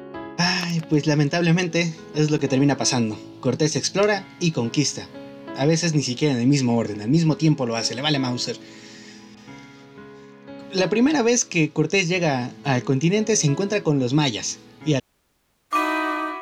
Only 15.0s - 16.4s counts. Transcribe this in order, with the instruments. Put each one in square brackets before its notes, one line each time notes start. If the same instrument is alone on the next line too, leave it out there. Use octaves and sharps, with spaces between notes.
[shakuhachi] D#4 [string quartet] E4 F#4 [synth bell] D6 D#7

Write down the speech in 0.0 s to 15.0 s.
Ay, pues lamentablemente es lo que termina pasando. Cortés explora y conquista. A veces ni siquiera en el mismo orden, al mismo tiempo lo hace, le vale Mauser. La primera vez que Cortés llega al continente se encuentra con los mayas, y a